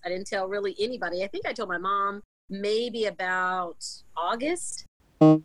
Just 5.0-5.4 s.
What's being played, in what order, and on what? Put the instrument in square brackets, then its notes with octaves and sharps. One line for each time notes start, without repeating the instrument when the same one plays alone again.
[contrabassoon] D#3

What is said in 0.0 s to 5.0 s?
I didn't tell really anybody. I think I told my mom maybe about August.